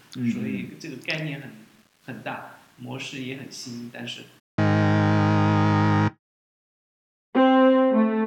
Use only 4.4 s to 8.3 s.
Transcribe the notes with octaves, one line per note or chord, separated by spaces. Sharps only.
G#2 D#3
C4
A3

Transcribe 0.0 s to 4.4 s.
所以这个概念很很大，模式也很新，但是